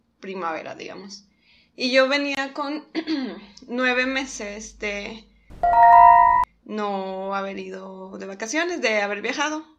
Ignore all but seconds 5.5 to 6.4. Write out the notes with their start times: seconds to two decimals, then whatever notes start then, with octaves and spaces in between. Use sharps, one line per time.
5.63 F5
5.73 A#5
5.83 A#6
5.93 B5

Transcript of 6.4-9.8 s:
no haber ido de vacaciones, de haber viajado.